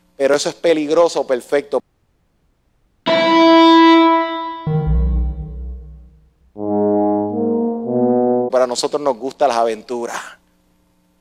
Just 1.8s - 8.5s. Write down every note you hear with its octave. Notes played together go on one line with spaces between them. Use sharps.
E4 E5
D#3
B1
G#2
A#3
B2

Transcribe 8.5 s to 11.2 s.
Para nosotros nos gustan las aventuras.